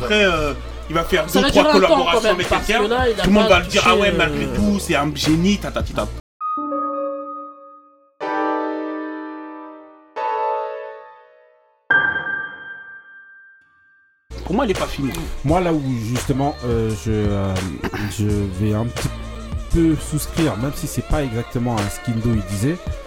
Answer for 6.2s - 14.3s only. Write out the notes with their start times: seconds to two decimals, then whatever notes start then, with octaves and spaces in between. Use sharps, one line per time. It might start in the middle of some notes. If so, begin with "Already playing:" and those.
6.41 D#6
6.57 D4
6.71 C#5
6.93 D#6
8.21 D#4 G4 A4 B4 D5
10.16 A4 B4 C#5 D#5 A5
11.90 D6 G6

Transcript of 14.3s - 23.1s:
Pour moi, il n'est pas fini. Moi, là où justement euh, je, euh, je vais un petit peu souscrire, même si c'est pas exactement un Skindo il disait,